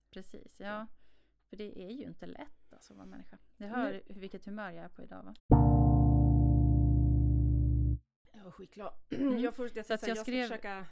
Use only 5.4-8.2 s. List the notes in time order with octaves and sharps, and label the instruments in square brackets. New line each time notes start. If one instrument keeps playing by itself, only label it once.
[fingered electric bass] C2 A#2 D3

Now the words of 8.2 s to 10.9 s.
Jag är skitglad. Jag, får, jag, Så att säga, jag jag skrev- försöka...